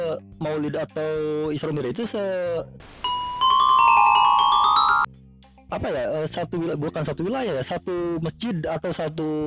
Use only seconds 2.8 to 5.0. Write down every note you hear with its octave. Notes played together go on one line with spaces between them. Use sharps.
B5
C6
C#6
D6
C6
A#5
A5
G#5
A5
B5
C#6
C#6
D6
D#6
E6
F6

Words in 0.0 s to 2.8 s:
Maulid atau Isra Mi'raj itu se